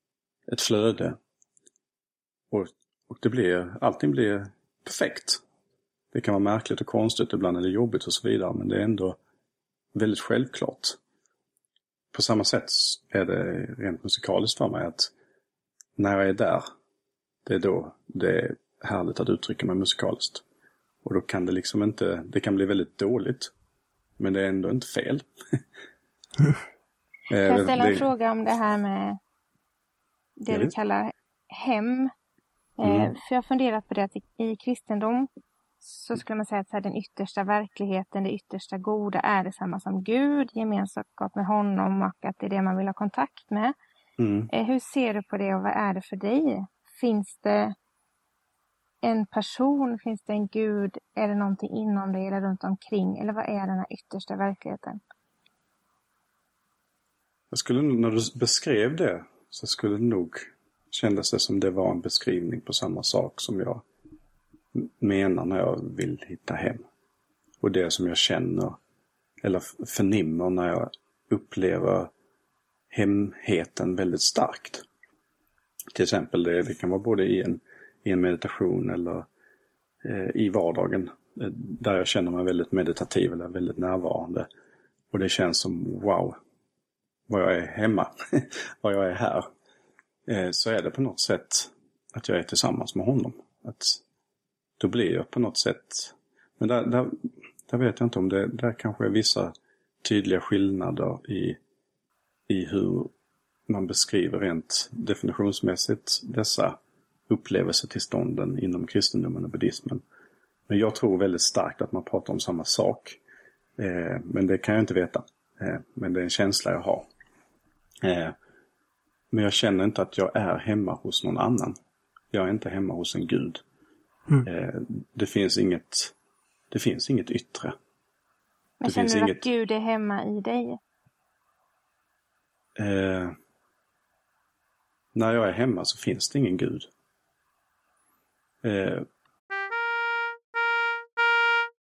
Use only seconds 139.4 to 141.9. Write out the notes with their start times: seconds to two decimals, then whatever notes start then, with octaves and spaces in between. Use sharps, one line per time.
139.51 G4
139.71 A#4
140.55 A#4
141.18 A#4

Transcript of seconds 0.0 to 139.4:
ett flöde Och, och det blir, allting blir perfekt. Det kan vara märkligt och konstigt, ibland är det jobbigt och så vidare, men det är ändå väldigt självklart. På samma sätt är det rent musikaliskt för mig att när jag är där, det är då det är härligt att uttrycka mig musikaliskt. Och då kan det liksom inte, det kan bli väldigt dåligt. Men det är ändå inte fel. Kan jag ställa en fråga om det här med det du kallar hem? Eh, Mm. För jag har funderat på det att i kristendom så skulle man säga att så här, den yttersta verkligheten, det yttersta goda är detsamma som Gud, gemenskap med honom och att det är det man vill ha kontakt med. Mm. Eh, Hur ser du på det och vad är det för dig? Finns det en person, finns det en gud, är det någonting inom dig eller runt omkring? Eller vad är den här yttersta verkligheten? Jag skulle, när du beskrev det så skulle det nog kändes det som det var en beskrivning på samma sak som jag menar när jag vill hitta hem. Och det som jag känner eller förnimmer när jag upplever hemheten väldigt starkt. Till exempel det, det kan vara både i en, i en meditation eller eh, i vardagen. eh, Där jag känner mig väldigt meditativ eller väldigt närvarande. Och det känns som wow, vad jag är hemma, vad jag är här. Eh, så är det på något sätt att jag är tillsammans med honom. Att då blir jag på något sätt... Men där, där, där vet jag inte om det... Där kanske är vissa tydliga skillnader i, i hur man beskriver rent definitionsmässigt dessa upplevelsetillstånden inom kristendomen och buddhismen. Men jag tror väldigt starkt att man pratar om samma sak. Eh, men det kan jag inte veta. Eh, men det är en känsla jag har. Eh, men jag känner inte att jag är hemma hos någon annan. Jag är inte hemma hos en gud. Eh, det finns inget det finns inget yttre. Men Det känner du inget- att Gud är hemma i dig? Eh, när jag är hemma så finns det ingen gud. Eh,